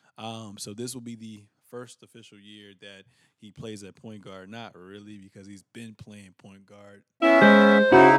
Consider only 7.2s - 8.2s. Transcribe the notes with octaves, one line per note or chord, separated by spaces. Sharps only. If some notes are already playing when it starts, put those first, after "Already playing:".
B3 C#4 E4 E5
G#3 G#4 C5
C#3 C#4 D#4 E4 F#4